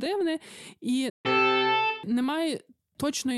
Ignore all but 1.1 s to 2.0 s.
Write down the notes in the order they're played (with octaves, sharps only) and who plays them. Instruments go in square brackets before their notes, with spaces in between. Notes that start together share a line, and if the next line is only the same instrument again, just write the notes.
[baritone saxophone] C3 [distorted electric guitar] A4